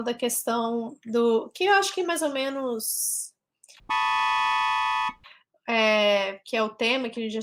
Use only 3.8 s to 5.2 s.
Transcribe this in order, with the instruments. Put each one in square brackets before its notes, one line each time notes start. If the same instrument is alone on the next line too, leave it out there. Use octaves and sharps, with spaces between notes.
[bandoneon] A5 B5 C#6 D#6